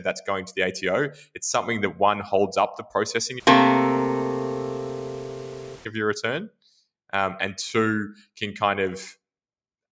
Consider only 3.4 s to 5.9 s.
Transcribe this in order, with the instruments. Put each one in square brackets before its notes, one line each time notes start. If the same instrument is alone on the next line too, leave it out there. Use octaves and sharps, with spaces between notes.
[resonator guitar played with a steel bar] C3 A3 A#3